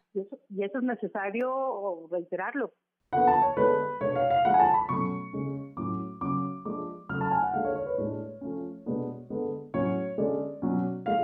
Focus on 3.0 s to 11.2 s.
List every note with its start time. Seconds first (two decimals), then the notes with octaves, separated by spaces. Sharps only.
3.13 D3 F3 B3 F#5
3.27 A5
3.42 C#5
3.57 D3 G#3 B3 D4 B4
4.01 B2 G#3 B3 D4 C#5
4.16 F5
4.30 F5
4.45 D3 F3 G#3 F#5
4.54 G#5
4.60 A5
4.74 B5
4.89 B2 F#3 A3 C#4 C#6
5.33 C#3 G#3 C#4
5.77 A2 F#3 C#4 D6
6.21 C#3 F#3 C#4 D6
6.65 F3 G#3 D4 D6
7.09 C#3 F#3 A3 F6
7.21 A5
7.31 G#5
7.42 F#5
7.54 D3 G#3 D4 F5
7.64 C#5
7.75 C#5
7.86 B4
7.98 A2 G#3 D4 C#5
8.41 F3 A3 C#4
8.86 B2 G#3 B3 D4
9.30 D3 G#3 B3
9.74 A2 F#3 C#4 C#5
10.18 D3 G#3 C#4 D5
10.62 B2 F#3 C#4
11.06 F3 G#3 F5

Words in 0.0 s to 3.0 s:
Y eso, y eso es necesario reiterarlo.